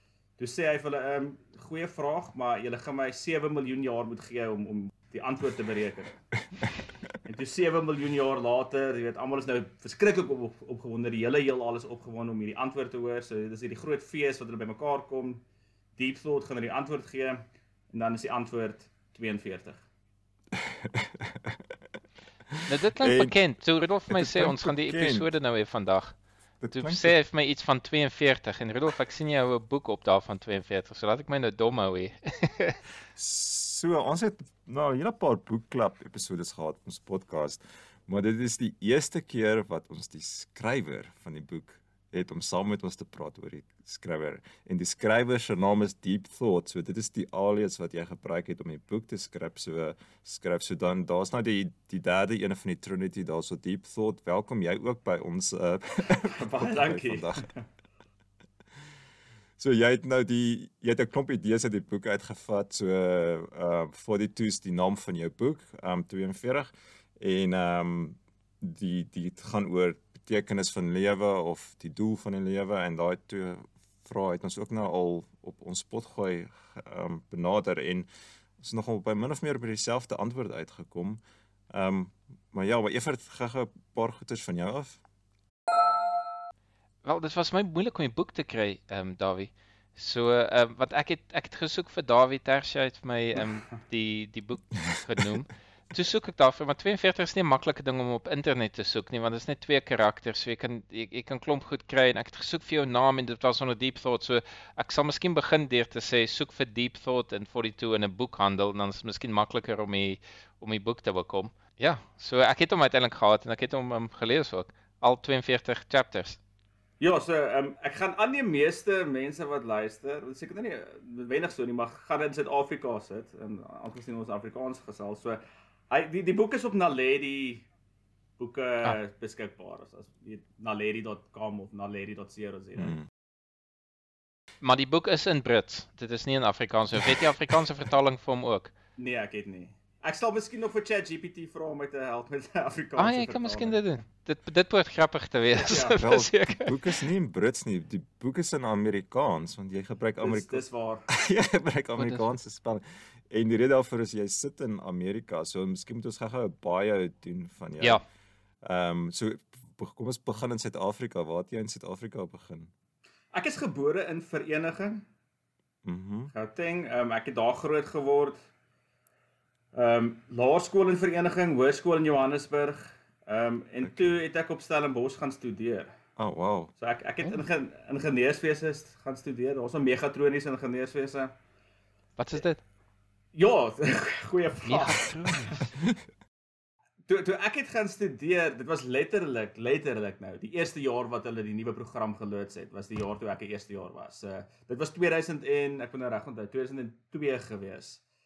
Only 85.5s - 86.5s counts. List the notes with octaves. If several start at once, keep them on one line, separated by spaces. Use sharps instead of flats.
F5 A5 E6